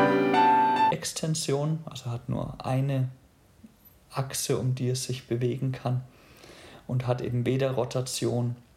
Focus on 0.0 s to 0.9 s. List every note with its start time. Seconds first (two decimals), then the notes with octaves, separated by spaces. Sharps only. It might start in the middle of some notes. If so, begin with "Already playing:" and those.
Already playing: C#3 G3 B3 D4 G5 B5
0.34 F#5 A5
0.76 A5